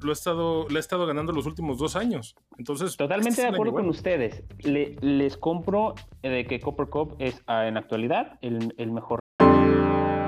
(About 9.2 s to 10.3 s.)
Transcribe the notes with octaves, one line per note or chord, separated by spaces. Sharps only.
F2 D3 G3 D4 C6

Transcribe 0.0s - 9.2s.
lo ha estado, le ha estado ganando los últimos dos años. Entonces, Totalmente de el acuerdo con ustedes. Le- les compro eh, de que Copper Cup es ah, en actualidad el, el mejor